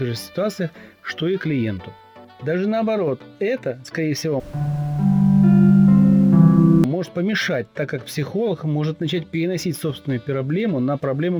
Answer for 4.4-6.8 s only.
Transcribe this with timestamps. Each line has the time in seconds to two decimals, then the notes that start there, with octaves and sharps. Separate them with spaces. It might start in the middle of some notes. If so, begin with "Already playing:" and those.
Already playing: D4
4.53 D3
4.99 G3
5.43 F4
5.88 C4
6.32 E3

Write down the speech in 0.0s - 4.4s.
же ситуациях, что и клиенту– даже наоборот, это, скорее всего,